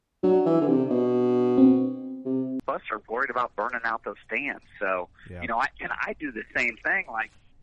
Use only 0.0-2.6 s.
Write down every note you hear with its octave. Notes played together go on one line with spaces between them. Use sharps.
F#3 D4
E3
D3
C3
B2
C4
C3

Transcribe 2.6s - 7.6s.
Plus, they're worried about burning out those stands. So, Yeah. you know, I and I do the same thing. Like